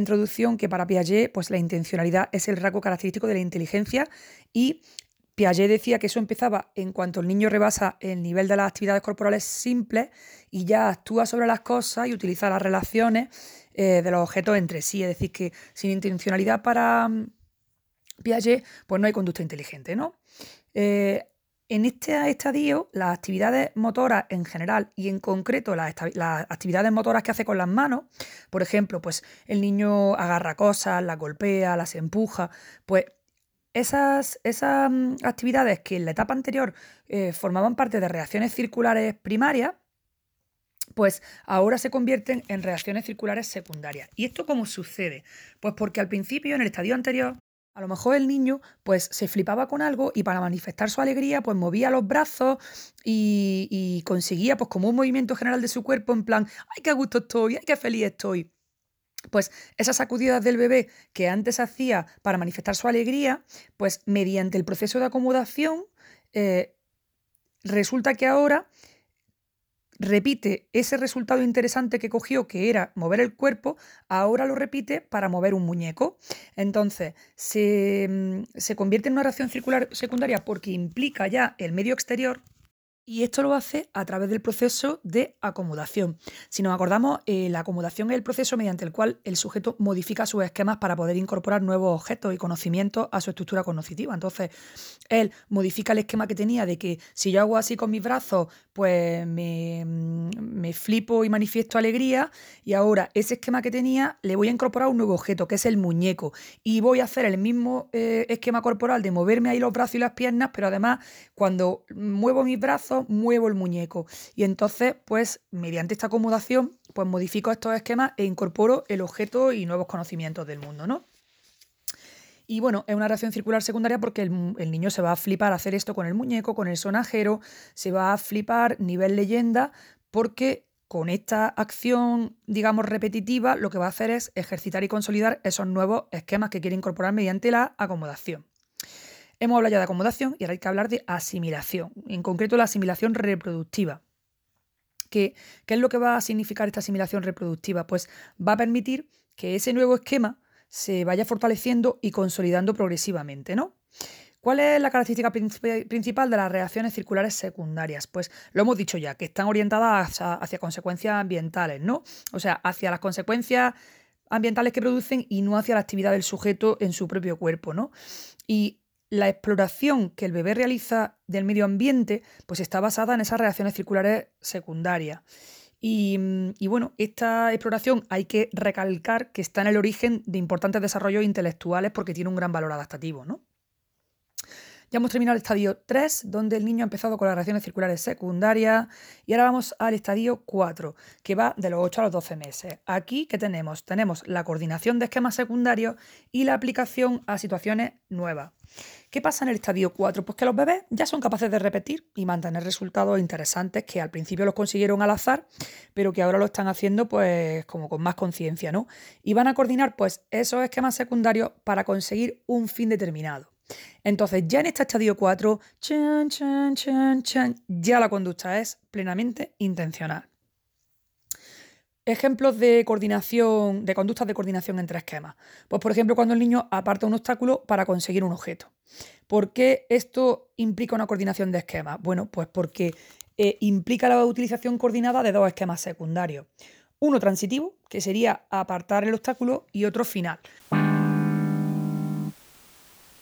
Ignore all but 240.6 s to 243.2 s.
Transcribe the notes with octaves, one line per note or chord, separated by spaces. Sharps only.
D#3 G3 G#3 B3 D4